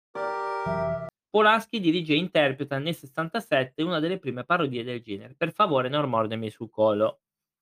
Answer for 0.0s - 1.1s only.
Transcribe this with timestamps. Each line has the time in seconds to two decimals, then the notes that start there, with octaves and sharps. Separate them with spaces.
0.15 G4 A#4 D5
0.66 F1 E3 F#3 E5